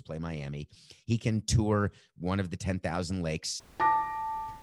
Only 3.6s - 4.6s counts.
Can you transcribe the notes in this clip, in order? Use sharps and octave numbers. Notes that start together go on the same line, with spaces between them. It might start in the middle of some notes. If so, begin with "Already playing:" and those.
A5 D6 A#6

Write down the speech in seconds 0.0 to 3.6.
play Miami. He can tour one of the 10,000 lakes.